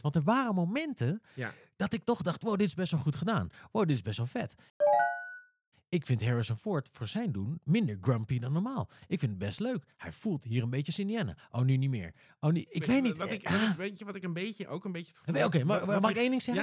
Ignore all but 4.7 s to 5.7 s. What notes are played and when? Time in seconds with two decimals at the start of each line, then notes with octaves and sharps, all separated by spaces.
4.80 D5
4.87 G#5
4.93 F5
4.99 F#6